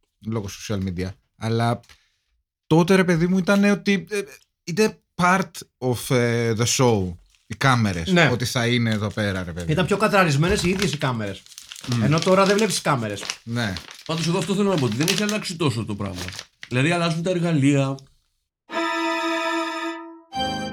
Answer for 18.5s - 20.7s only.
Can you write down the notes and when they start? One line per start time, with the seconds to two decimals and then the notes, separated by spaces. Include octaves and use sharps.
18.72 E4 A#5 D#6 A6
20.34 D#2 G#2 C4 G5 G6